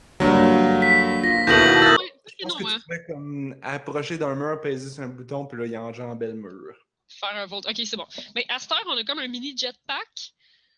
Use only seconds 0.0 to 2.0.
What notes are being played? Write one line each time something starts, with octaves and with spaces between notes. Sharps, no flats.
G2 D3 F#3 A#3
B6
F4 A#6
D#2 B2 E4 A4 G6 A#6 F#7
A#4 D#6 E6 F#6 A6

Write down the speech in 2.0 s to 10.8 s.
Ouais, je c'est pense non, que hein. tu comme approcher d'un mur, peser sur un bouton, puis là, il enjambe le mur. faire un volt. Ok, c'est bon. Mais à cette heure, on a comme un mini jetpack.